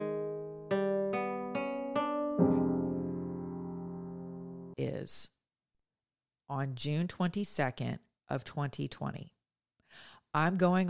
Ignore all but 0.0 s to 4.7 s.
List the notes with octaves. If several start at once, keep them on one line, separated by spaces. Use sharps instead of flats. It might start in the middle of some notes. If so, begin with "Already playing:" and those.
Already playing: D#3 G#3
G3
B3
C#4
D4
F2 C3 F3 G#3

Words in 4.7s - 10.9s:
is on June 22nd of 2020. I'm going